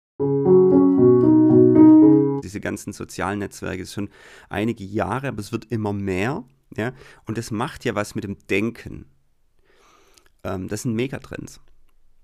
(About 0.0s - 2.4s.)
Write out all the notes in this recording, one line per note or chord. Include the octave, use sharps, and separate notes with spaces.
C#3
F#3
C#4
B2
D#4
B2
D#4
C#3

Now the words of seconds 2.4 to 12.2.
Diese ganzen sozialen Netzwerke ist schon einige Jahre, aber es wird immer mehr. Ja? Und das macht ja was mit dem Denken. Ähm, das sind Megatrends.